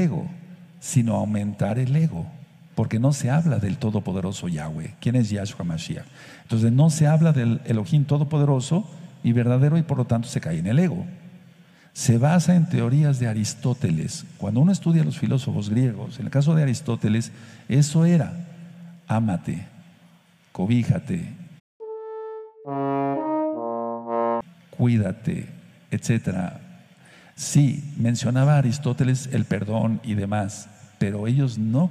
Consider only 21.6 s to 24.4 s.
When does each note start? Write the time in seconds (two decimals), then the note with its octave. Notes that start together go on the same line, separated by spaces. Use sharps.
21.82 A4
22.67 C#3
23.16 D#4
23.55 A#2
24.04 A#2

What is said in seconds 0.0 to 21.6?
ego, sino aumentar el ego. Porque no se habla del Todopoderoso Yahweh. ¿Quién es Yahshua Mashiach? Entonces no se habla del Elohim Todopoderoso y verdadero y por lo tanto se cae en el ego se basa en teorías de Aristóteles. Cuando uno estudia a los filósofos griegos, en el caso de Aristóteles, eso era, ámate, cobíjate,